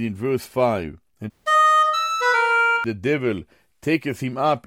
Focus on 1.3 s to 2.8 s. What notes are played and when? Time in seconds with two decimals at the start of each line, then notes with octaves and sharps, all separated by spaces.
1.47 D#5
1.93 E6
2.21 B4
2.33 A#4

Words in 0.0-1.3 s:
in verse 5, and